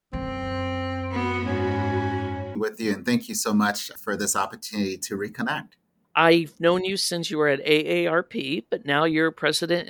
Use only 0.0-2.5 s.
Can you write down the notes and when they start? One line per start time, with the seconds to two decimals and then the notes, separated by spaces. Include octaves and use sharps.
0.13 F#2 C4
1.11 B3 F#4 B5
1.46 G#2 C#4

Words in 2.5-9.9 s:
with you, and thank you so much for this opportunity to reconnect. I've known you since you were at AARP, but now you're president